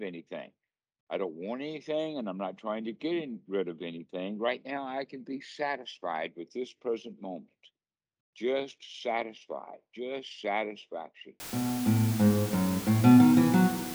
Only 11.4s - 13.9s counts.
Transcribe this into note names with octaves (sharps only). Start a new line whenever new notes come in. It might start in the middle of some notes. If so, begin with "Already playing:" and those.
B2
A2
G#2
F#2
A2
B2
D#3
E3
F#3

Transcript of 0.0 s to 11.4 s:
anything. I don't want anything and I'm not trying to get rid of anything. Right now, I can be satisfied with this present moment. Just satisfied, just satisfaction.